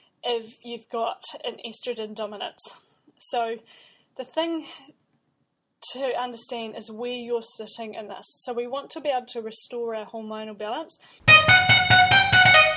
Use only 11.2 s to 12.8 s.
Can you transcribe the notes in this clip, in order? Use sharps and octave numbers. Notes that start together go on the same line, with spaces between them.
D#5
F#5
F#5
F#5
G5
F#5
F#5
D#5